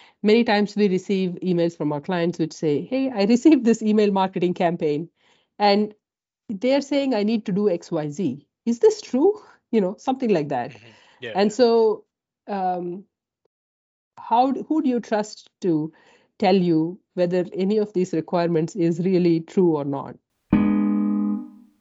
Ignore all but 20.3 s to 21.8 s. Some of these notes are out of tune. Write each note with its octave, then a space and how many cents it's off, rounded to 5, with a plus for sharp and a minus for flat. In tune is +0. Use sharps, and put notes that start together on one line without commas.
G#3 +0 B3 -15 D4 +25